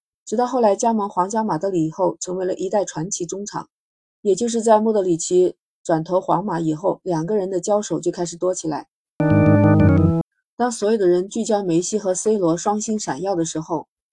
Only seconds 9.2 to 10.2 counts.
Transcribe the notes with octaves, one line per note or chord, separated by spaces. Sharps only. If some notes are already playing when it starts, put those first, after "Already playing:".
Already playing: D#3 D4
G#2
G#2
D#3
F#2 D4
C#4
E3